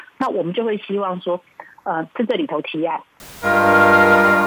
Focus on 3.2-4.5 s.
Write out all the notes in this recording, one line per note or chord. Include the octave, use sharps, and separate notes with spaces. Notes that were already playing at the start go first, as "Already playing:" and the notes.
G2 G#3 F4 A#4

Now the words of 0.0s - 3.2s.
那我们就会希望说，呃，在这里头提案，